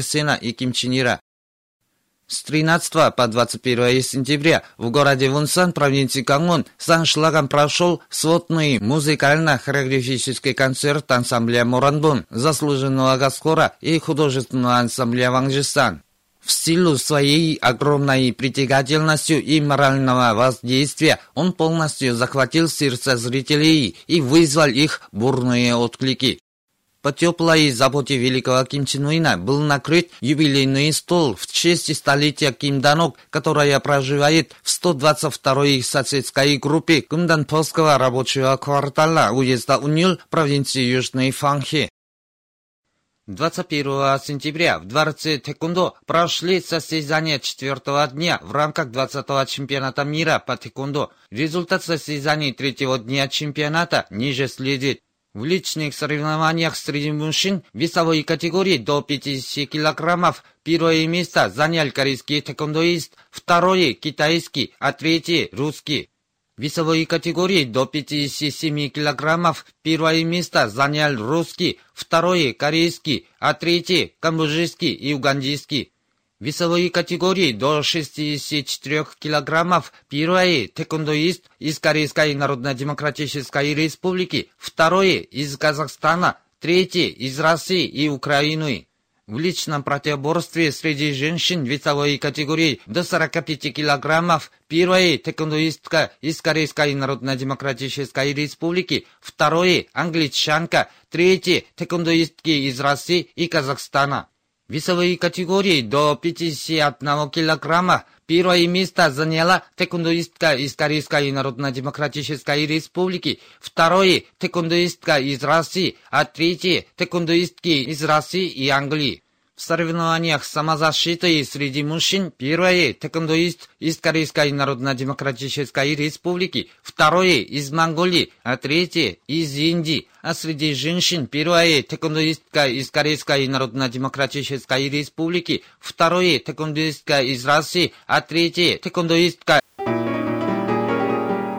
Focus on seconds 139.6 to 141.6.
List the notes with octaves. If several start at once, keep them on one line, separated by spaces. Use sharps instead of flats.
G4
A#2 E4
C#4
D#4
A#2
E4
G3
A#2 G#4
C#4 A#4
G4
A#2 G#4
G3 G4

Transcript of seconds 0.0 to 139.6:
Сена и Ким Чен Ира. С 13 по 21 сентября в городе Вунсан, провинции Кангон, с аншлагом прошел сводный музыкально-хореографический концерт ансамбля Моранбун, заслуженного Гаскора и художественного ансамбля Вангжисан. В силу своей огромной притягательностью и морального воздействия он полностью захватил сердце зрителей и вызвал их бурные отклики. По теплой заботе великого Ким Чен Уина был накрыт юбилейный стол в честь столетия Ким Данок, которая проживает в 122-й соседской группе Кумданпосского рабочего квартала уезда Унюл провинции Южной Фанхи. 21 сентября в Дворце Тэквондо прошли состязания четвертого дня в рамках 20-го чемпионата мира по тэквондо. Результат состязаний третьего дня чемпионата ниже следует. В личных соревнованиях среди мужчин весовой категории до 50 килограммов первое место занял корейский тэквондоист, второе– китайский, а третье– русский. Весовой категории до 57 килограммов первое место занял русский, второе– корейский, а третье– камбоджийский и угандийский. Весовой категории до 64 килограммов первое– тэквондоист из Корейской Народно-Демократической Республики, второе– из Казахстана, третье– из России и Украины. В личном противоборстве среди женщин весовой категории до 45 килограммов первая тэквондоистка из Корейской Народно-Демократической Республики, второе англичанка, третье тэквондоистки из России и Казахстана. Весовые категории до 51 килограмма первое место заняла тэквондоистка из Корейской Народно-Демократической Республики, второе тэквондоистка из России, а третье тэквондоистки из России и Англии. В соревнованиях самозащиты среди мужчин первое тэквондоист из Корейской Народно-Демократической Республики, второе из Монголии, а третье из Индии а среди женщин первая тэквондоистка из Корейской Народно-Демократической Республики, вторая тэквондоистка из России, а третья тэквондоистка